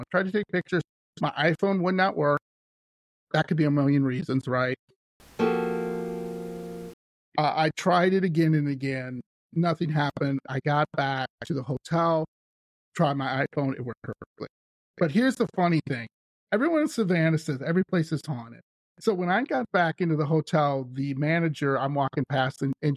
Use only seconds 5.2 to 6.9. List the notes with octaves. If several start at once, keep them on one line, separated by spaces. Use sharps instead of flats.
F3 A#3 C4 F#4 G4 A4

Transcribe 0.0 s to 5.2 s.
I tried to take pictures. My iPhone would not work. That could be a million reasons, right?